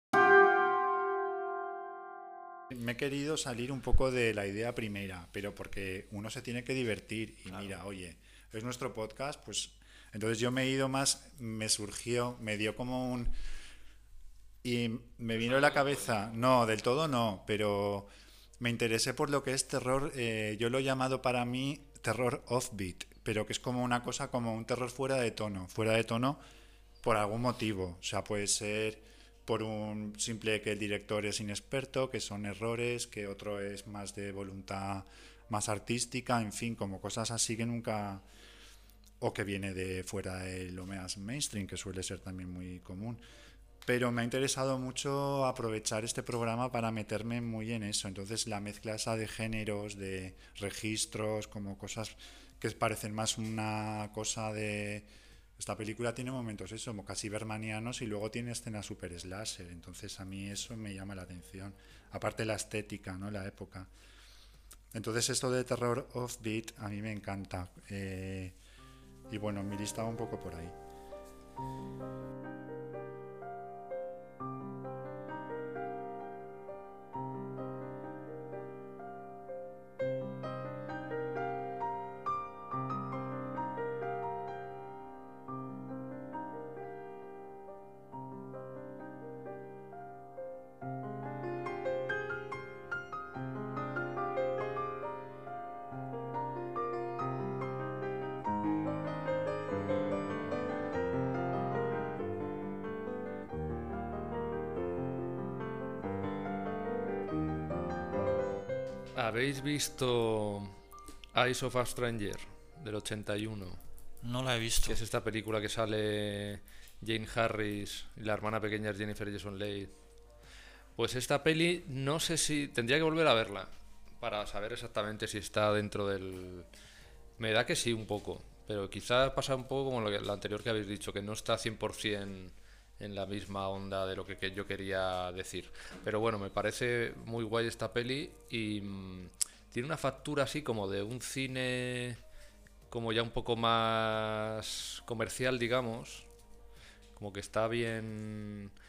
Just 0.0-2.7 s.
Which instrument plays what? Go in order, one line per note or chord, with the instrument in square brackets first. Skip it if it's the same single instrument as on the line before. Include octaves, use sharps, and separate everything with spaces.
[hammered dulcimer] F4 G4 F#5 G5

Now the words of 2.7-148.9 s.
he querido salir un poco de la idea primera, pero porque uno se tiene que divertir y mira, oye, es nuestro podcast, pues... Entonces yo me he ido más, me surgió, me dio como un... Y me vino a la cabeza, no, del todo no, pero me interesé por lo que es terror, eh, yo lo he llamado para mí terror offbeat, pero que es como una cosa, como un terror fuera de tono, fuera de tono por algún motivo, o sea, puede ser por un simple que el director es inexperto, que son errores, que otro es más de voluntad más artística, en fin, como cosas así que nunca o que viene de fuera de lo más mainstream, que suele ser también muy común. Pero me ha interesado mucho aprovechar este programa para meterme muy en eso. Entonces la mezcla esa de géneros, de registros, como cosas que parecen más una cosa de... Esta película tiene momentos eso, como casi bermanianos y luego tiene escenas super slasher. Entonces a mí eso me llama la atención. Aparte la estética, ¿no? La época. Entonces esto de terror offbeat a mí me encanta. Eh, y bueno, mi lista va un poco por ahí. ¿Habéis visto Eyes of a Stranger del 81? No la he visto. Que es esta película que sale Jane Harris y la hermana pequeña es Jennifer Jason Leigh. Pues esta peli, no sé si. Tendría que volver a verla para saber exactamente si está dentro del. Me da que sí, un poco. Pero quizá pasa un poco como lo, que, lo anterior que habéis dicho, que no está 100% en la misma onda de lo que, yo quería decir. Pero bueno, me parece muy guay esta peli y mm, tiene una factura así como de un cine como ya un poco más comercial, digamos. Como que está bien,